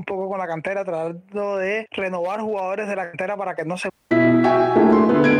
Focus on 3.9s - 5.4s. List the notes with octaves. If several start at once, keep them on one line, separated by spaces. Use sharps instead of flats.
B2 E4 B6
F#4 E5 G5 G#5
A3 A#3 D4 E4
C6
D3 B3
G#6 D7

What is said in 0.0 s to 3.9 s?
poco con la cantera tratando de renovar jugadores de la cantera para que no se